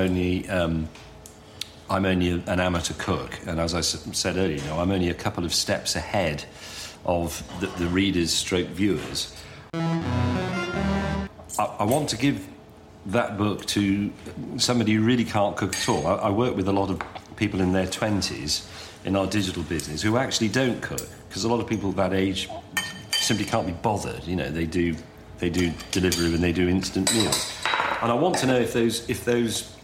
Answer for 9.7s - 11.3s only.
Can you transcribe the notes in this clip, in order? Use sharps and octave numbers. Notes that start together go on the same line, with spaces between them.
E3
F#2 B2
F#3
F4 F5
D#2 G3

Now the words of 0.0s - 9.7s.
only um, I'm only an amateur cook, and as I s- said earlier, you know, I'm only a couple of steps ahead of the, the readers, stroke viewers.